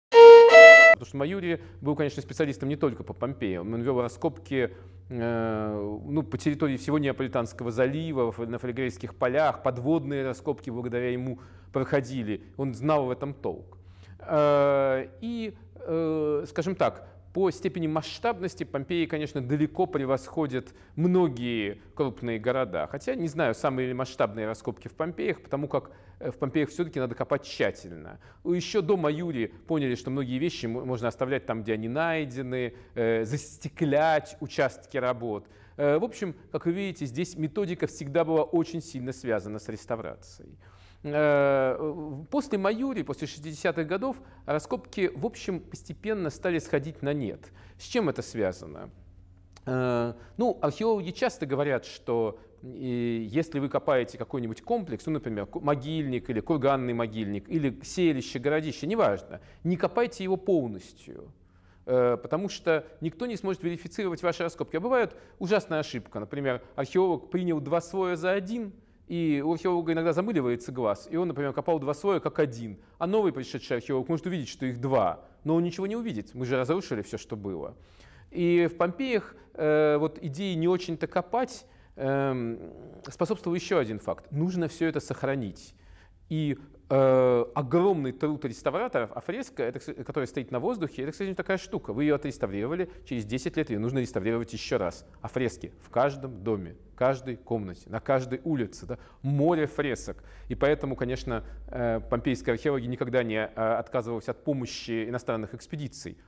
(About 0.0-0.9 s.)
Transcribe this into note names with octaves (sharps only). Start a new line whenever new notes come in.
A#4
E5